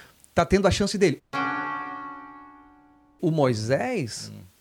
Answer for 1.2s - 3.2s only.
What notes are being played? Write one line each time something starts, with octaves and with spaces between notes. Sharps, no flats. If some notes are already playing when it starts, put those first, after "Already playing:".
C#4 D4 F#4 G5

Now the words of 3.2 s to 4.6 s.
O Moisés. Hum